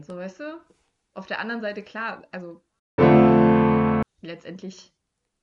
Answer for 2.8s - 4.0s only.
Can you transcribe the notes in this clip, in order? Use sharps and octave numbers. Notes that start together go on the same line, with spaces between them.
F2 D3 F3 A3 A4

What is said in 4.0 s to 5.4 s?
letztendlich